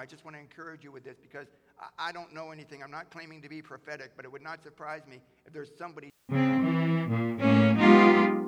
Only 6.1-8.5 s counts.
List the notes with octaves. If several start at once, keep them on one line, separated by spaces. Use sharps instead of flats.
C#3 C4
E3
A#2
A2 A#3 C#4
F#3 G#3 B3 D#4 F4 G4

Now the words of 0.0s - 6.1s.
I just want to encourage you with this because I don't know anything. I'm not claiming to be prophetic, but it would not surprise me if there's somebody